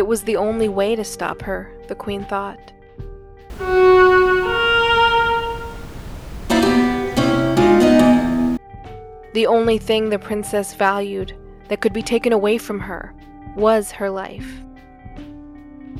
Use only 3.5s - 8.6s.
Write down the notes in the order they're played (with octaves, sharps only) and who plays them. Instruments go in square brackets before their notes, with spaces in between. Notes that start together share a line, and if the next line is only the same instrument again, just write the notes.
[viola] F#4
A#4
[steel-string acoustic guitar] A#3 D#4 E4 D5 F5
B3 G4
C3 C#4 E4
G#3 D4 D#4 F4
B3 D#4 D#5
E2